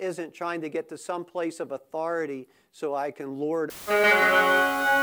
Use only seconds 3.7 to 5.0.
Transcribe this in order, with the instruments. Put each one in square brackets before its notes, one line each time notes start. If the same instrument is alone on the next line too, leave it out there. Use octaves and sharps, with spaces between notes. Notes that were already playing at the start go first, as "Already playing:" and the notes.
[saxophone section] G#3 [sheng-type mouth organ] G#4
[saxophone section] G#3
F#3
[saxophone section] G#3 [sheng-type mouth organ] C#4
[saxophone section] F#3
[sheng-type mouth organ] F#5
C#4